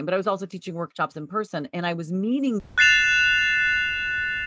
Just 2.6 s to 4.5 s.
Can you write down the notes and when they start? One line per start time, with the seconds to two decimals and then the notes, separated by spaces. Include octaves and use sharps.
2.78 F#6 A6 C7 E7 F7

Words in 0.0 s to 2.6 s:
but i was also teaching workshops in person and i was meeting